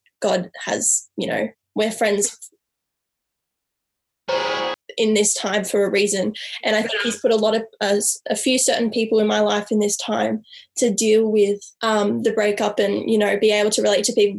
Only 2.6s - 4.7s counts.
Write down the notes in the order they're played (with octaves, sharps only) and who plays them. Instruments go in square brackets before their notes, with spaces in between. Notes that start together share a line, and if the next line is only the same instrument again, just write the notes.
[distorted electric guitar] G3 F#4 [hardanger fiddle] E4 G#4 [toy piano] C5 A#5